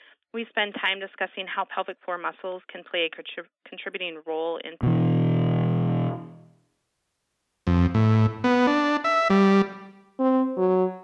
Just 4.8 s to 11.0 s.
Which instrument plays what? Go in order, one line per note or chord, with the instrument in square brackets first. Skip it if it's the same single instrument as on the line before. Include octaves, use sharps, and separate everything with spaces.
[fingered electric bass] B2 E3
[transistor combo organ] F2
A2
B3
D4
E5
G3
[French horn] C4
F#3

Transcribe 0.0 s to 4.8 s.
We spend time discussing how pelvic floor muscles can play a contrib- contributing role in